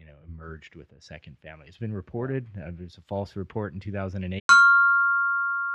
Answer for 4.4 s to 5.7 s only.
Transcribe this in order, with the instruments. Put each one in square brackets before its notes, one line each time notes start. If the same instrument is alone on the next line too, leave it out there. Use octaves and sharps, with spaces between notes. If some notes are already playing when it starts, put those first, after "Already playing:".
[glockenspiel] C#6 F6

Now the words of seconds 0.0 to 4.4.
know, emerged with a second family. It's been reported. Uh, there's a false report in 2008.